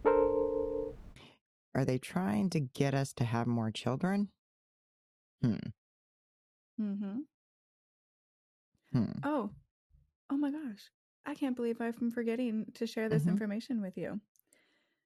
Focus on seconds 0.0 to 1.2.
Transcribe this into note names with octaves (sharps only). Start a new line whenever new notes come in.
D4 A4 A#4 C5